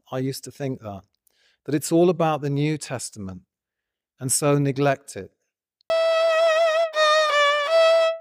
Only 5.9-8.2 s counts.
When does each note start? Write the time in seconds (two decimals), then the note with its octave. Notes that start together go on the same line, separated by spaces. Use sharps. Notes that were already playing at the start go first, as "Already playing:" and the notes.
Already playing: E5
6.95 D#5
7.32 D5
7.70 E5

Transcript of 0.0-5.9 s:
I used to think that, that it's all about the New Testament, and so neglect it.